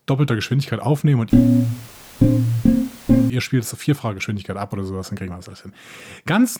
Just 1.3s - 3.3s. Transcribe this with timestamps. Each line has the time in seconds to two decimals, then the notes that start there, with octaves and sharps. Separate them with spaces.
1.33 A#2 B3 C#4
2.21 A#2 C4 D4
2.65 A#3 C4
3.09 A#2 A#3 C4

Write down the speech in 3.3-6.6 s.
ihr spielt es auf Vierfachgeschwindigkeit ab oder sowas, dann kriegen wir das alles hin. Ganz